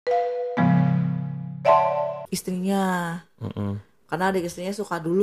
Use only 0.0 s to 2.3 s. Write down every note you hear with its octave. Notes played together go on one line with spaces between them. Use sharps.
B4 F5
A2 C#3 F3 G#3 B3
C#5 D5 E5 F#5 A5 C6